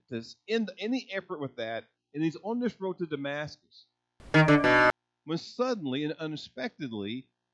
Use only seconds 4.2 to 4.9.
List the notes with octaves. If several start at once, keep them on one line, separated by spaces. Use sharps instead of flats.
D#3
D3
B2